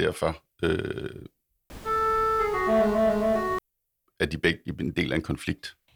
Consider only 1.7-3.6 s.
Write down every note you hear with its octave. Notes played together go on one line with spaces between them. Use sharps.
A4
G#4
F#4
A3
G#3
A3
G#3
A3
F#4